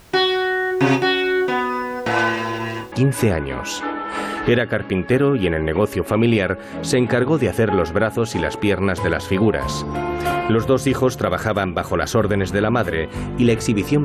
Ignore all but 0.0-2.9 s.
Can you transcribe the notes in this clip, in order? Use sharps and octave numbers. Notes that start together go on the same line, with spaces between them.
F#4
C3
F#4
B3
A2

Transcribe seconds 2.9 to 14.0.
15 años. Era carpintero y en el negocio familiar se encargó de hacer los brazos y las piernas de las figuras. Los dos hijos trabajaban bajo las órdenes de la madre y la exhibición